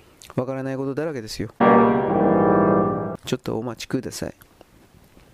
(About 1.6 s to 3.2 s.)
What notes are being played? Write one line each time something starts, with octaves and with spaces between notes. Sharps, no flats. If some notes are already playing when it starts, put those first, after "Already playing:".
Already playing: C#2 B2 G3 A#3
A#1 G#2 E3 G3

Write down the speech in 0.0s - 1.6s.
わからないことだらけですよ。